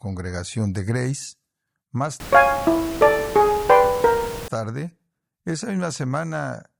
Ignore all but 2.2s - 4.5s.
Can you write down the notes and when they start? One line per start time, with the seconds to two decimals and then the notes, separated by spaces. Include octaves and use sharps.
2.33 C#5 F5 G#5
2.67 E4
3.01 A4 D5
3.36 G#4
3.69 B4 D5 G5 C6
4.04 A#4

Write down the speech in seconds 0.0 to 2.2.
congregación de Grace. Más